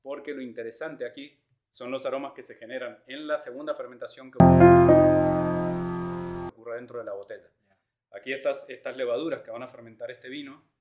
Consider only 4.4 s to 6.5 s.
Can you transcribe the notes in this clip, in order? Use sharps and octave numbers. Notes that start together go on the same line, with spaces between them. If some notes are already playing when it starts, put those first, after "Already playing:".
Already playing: F2 C3 F3
F4
D#4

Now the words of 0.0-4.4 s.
Porque lo interesante aquí son los aromas que se generan en la segunda fermentación que